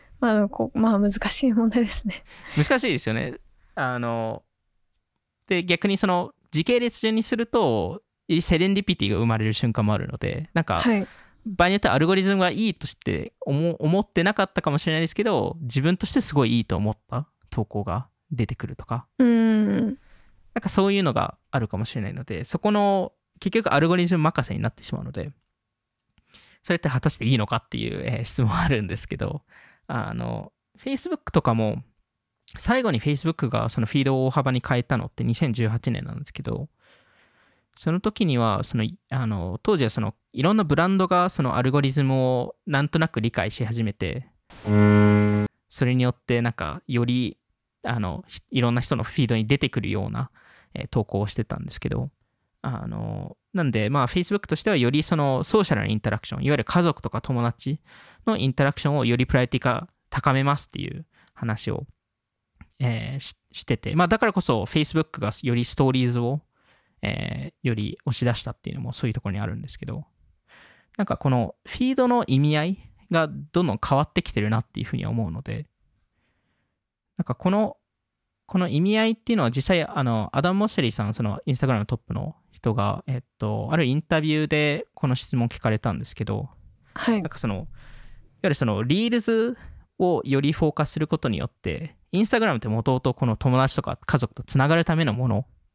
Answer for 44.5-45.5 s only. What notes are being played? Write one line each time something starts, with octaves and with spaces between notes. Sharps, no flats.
G#2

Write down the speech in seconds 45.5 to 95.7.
それによってなんかよりあのいろんな人のフィードに出てくるような、えー投稿をしてたんですけど あのなんでまあ Facebook としてはよりそのソーシャルなインタラクションいわゆる家族とか友達 のインタラクションをよりプライオリティ化高めますっていう話を、えーししてて、まあ、だからこそ Facebook がよりストーリーズを、えーより押し出したっていうのもそういうところにあるんですけどなんかこのフィードの意味合いがどんどん変わってきてるなっていうふうに思うのでなんかこのこの意味合いっていうのは実際あのアダム・モッシェリーさんそのインスタグラムのトップの人が、えっと、あるインタビューでこの質問聞かれたんですけどはいなん。かその、いわゆるそのリールズをよりフォーカスすることによって、インスタグラムってもともとこの友達とか家族とつながるためのもの